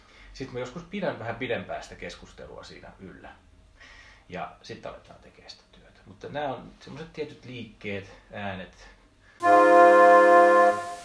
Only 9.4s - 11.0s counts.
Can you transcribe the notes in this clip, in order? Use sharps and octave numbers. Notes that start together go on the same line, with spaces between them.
G#2 F4